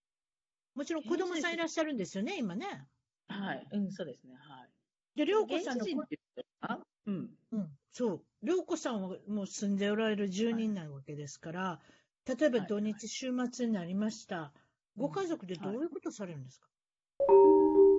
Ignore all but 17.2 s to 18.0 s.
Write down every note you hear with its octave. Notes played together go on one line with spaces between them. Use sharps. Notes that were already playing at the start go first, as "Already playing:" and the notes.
Already playing: C#5
G4 A#5
D#4
D#4
G4